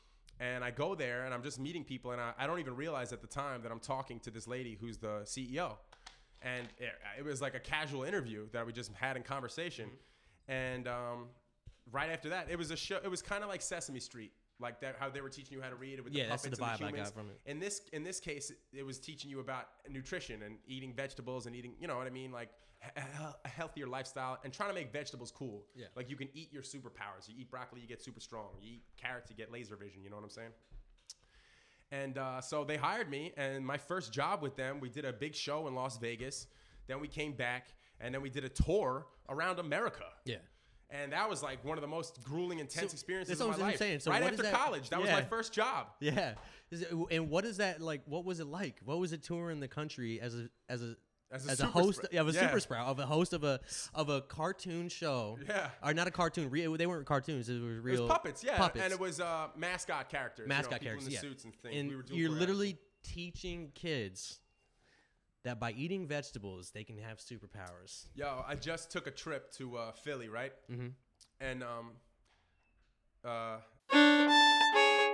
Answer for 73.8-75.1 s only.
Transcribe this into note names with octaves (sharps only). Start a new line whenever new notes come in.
D4 C#5
A5
G#4 C#5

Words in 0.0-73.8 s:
And I go there and I'm just meeting people. And I, I don't even realize at the time that I'm talking to this lady who's the CEO. And it, it was like a casual interview that we just had in conversation. And um, right after that, it was a show. It was kind of like Sesame Street, like that how they were teaching you how to read it with Yeah, the that's puppets the and vibe the I got humans. from it. In this in this case, it was teaching you about nutrition and eating vegetables and eating, you know what I mean, like a healthier lifestyle and trying to make vegetables cool. Yeah. Like you can eat your superpowers. You eat broccoli, you get super strong. You eat carrots, you get laser vision. You know what I'm saying? And uh, so they hired me, and my first job with them, we did a big show in Las Vegas. Then we came back, and then we did a tour around America. yeah And that was like one of the most grueling, intense So, experiences of my life. saying. So right after that- college, that was my first job. yeah it- and what is that like what was it like what was it touring the country as a as a As as a a, host yeah, of a Yeah. super sprout of a host of a of a cartoon show Yeah. or not a cartoon re- they weren't cartoons it was It real was puppets, yeah, puppets. and it was uh, mascot characters, you know, mascot characters in the yeah suits and things. and we were doing you're literally teaching kids that by eating vegetables they can have superpowers Yo, I just took a trip to uh, Philly, right? Mm-hmm. And um, uh,